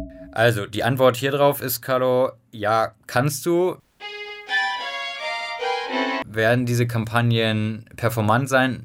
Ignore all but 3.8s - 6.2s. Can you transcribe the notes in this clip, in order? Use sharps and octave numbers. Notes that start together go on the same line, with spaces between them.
G#4
G5 G#5 B5 A6
C#5 F5 G#6
D#5 F5 A#5 D6
A#4 B4 G5 G#5 C6
C4 C#4 E4 F#4 A4 B4